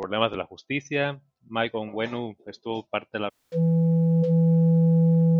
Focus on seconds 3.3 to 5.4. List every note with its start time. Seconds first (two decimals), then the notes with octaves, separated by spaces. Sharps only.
3.55 E3
4.26 E3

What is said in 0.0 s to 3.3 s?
problemas de la justicia. Mike Onwenu estuvo parte de la